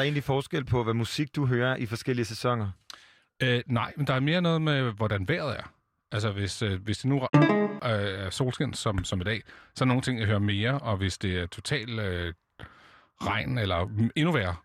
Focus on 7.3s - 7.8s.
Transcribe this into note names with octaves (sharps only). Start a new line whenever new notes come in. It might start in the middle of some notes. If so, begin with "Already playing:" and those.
D3
E4
G#3